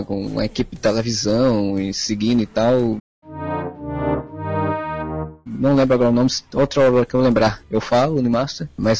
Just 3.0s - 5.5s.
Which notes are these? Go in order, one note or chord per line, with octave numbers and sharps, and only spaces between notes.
F2 D3 D#4
D2 C3 D#3 D4
G2 D#3 D#4
D#2 D#3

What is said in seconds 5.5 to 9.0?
Não lembro agora o nome, outra hora que eu lembrar eu falo, no Master, mas